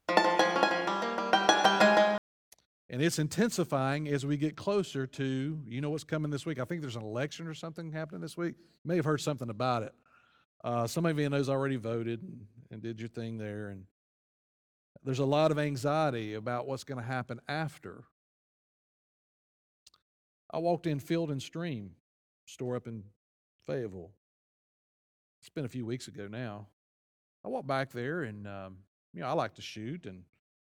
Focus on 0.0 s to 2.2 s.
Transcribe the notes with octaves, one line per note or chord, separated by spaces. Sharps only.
F3
A5
F3
F3 G#5
C#4
G#5
F3
G3
A#3
G3
G3 G5
D4 G#5
G3 G5
G#3 G#5
G#3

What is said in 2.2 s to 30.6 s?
And it's intensifying as we get closer to, you know what's coming this week? I think there's an election or something happening this week. You may have heard something about it. Uh, some of you knows already voted and, and did your thing there. And there's a lot of anxiety about what's going to happen after. I walked in Field and Stream store up in Fayetteville. It's been a few weeks ago now. I walked back there and, um, you know, I like to shoot and